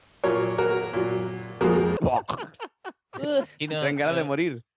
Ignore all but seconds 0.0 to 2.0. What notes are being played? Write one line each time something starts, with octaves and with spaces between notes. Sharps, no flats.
A#2 F#3 A#4 C#5
F#4 A#4
A#2 F#3
F2 F3 G#3 F#4 A#4